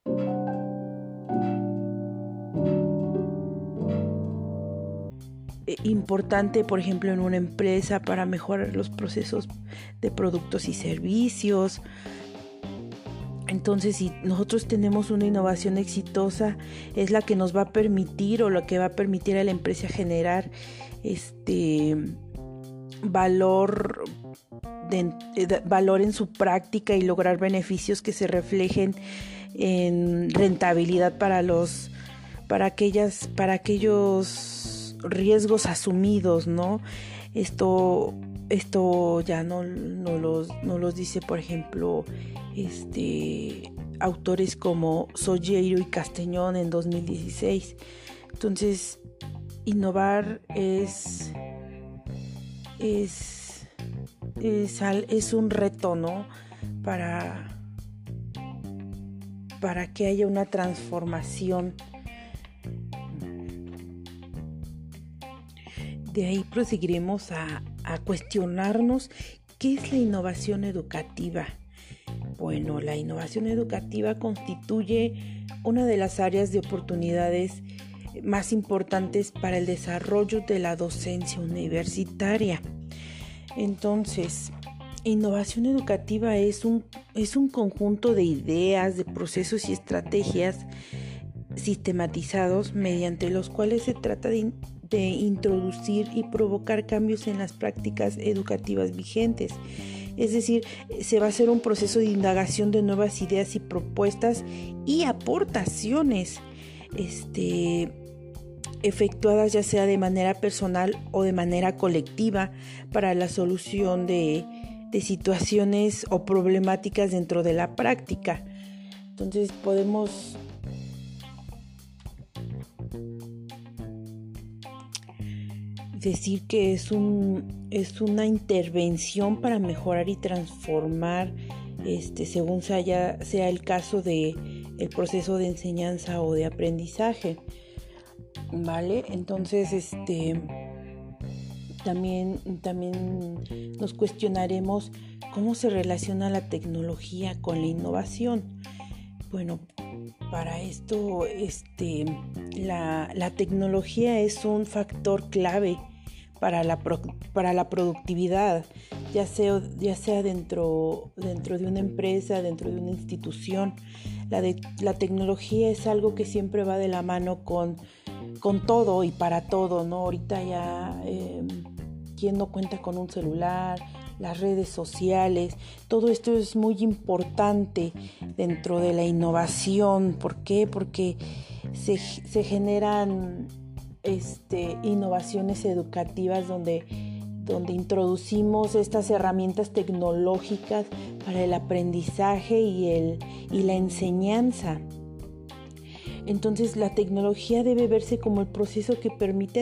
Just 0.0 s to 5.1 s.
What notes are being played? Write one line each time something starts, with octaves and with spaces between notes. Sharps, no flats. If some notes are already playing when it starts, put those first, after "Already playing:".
C3 G3 A#3 D4 C5
F#5
G5
A#2 G3 D4 F#5
F#2 D#3 G3 D4
F#4
G4
G2 D#3 A3